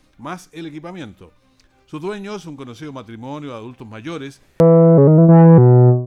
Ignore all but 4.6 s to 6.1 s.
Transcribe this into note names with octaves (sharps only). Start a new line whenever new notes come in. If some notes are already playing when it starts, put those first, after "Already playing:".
Already playing: E3
C#3
D#3
E3
E3
B2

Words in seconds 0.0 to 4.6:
más el equipamiento. Sus dueños, un conocido matrimonio de adultos mayores,